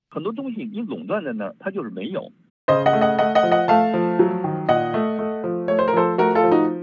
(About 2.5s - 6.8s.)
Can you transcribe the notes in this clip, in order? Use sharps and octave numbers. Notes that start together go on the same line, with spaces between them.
C#3 C5 D#5
D#5 F#5
A3
D#5 F#5
A3 D#5 F#5
D#5 F#5
F3
D#5 F#5
A3 F5 A5
F3
F#3
D#3
A#2 D#5 F#5
A3
A3
F3
A3 C#5
C5
A#4
F3 A4 C5
A3 F#4 A#4
F4 A4
F3
D#4 F#4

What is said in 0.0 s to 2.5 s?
很多东西你垄断在那儿，它就是没有；